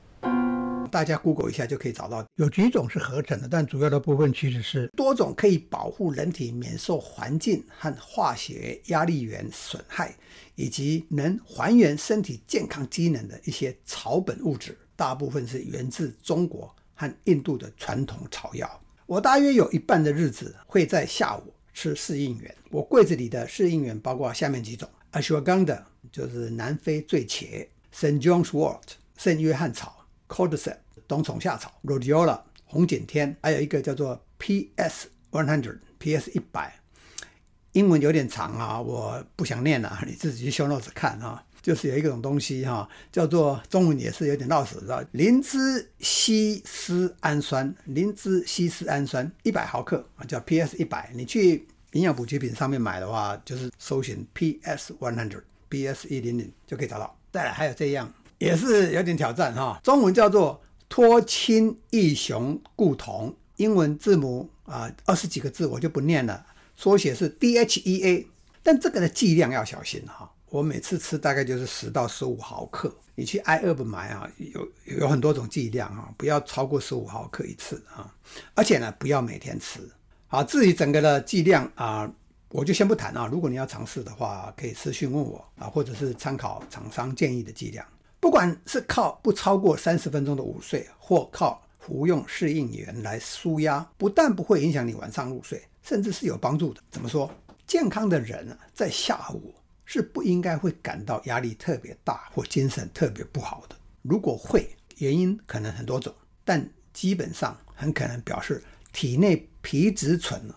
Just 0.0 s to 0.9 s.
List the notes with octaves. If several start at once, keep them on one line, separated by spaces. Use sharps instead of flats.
B2 C4 F4